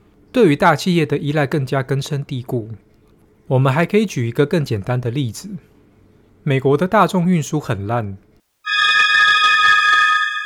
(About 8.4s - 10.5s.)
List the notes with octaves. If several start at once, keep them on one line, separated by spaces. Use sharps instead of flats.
D#6 G#6 A6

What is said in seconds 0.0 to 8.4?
对于大企业的依赖更加根深蒂固。我们还可以举一个更简单的例子：美国的大众运输很烂，